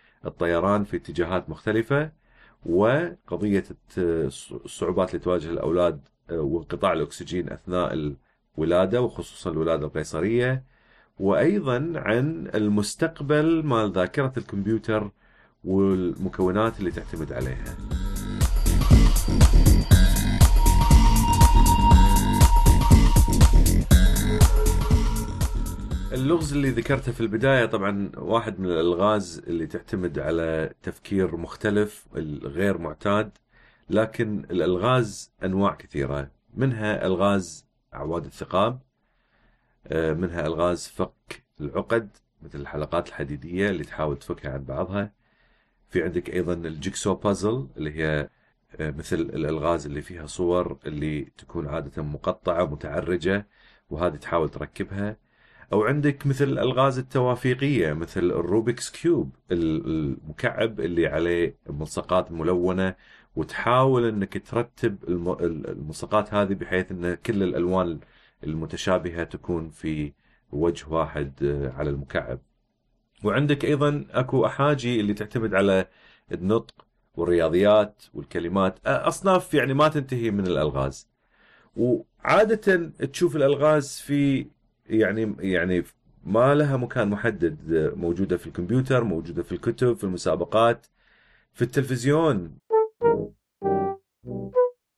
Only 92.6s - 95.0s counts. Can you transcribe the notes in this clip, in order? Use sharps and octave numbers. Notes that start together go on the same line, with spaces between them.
A4
G#1 G2 E3 G#3 A#4
F#2 D#3 G3 G4
B1 B2 G3
B4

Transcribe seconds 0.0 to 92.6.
الطيران في اتجاهات مختلفة وقضية الصعوبات اللي تواجه الأولاد آه، وانقطاع الأكسجين أثناء الولادة وخصوصا الولادة القيصرية وأيضا عن المستقبل مال ذاكرة الكمبيوتر والمكونات اللي تعتمد عليها. اللغز اللي ذكرته في البداية طبعا واحد من الألغاز اللي تعتمد على تفكير مختلف الغير معتاد لكن الألغاز أنواع كثيرة. منها ألغاز أعواد الثقاب آه، منها ألغاز فك العقد مثل الحلقات الحديدية اللي تحاول تفكها عن بعضها. في عندك أيضا الجيكسو بازل اللي هي آه، مثل الألغاز اللي فيها صور اللي تكون عادة مقطعة ومتعرجة وهذه تحاول تركبها. أو عندك مثل الألغاز التوافيقية مثل الروبكس كيوب المكعب اللي عليه ملصقات ملونة وتحاول إنك ترتب الملصقات هذه بحيث إن كل الألوان المتشابهة تكون في وجه واحد آه، على المكعب. وعندك أيضا أكو أحاجي اللي تعتمد على النطق والرياضيات والكلمات أصناف يعني ما تنتهي من الألغاز. وعادة تشوف الألغاز في يعني يعني ما لها مكان محدد موجودة في الكمبيوتر موجودة في الكتب في المسابقات في التلفزيون.